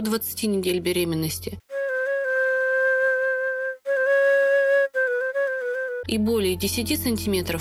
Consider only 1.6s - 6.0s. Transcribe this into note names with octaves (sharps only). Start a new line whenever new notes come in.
C#5
C5
C#5
C5
C#5
C5
C#5
C5
B4
C5
C#5
C5
B4
C5
B4